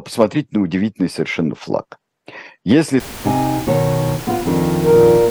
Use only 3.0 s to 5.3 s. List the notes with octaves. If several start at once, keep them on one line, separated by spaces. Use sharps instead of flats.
C3 D#4 G#5
B2 D#3 C#5
B3 F4 B4
F2 D#3 D4
A#2 A#4